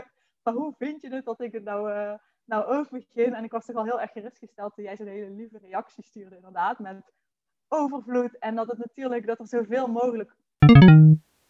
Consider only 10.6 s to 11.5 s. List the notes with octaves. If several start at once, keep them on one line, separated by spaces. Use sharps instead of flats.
D3
A#3
C#3
F#3
D#3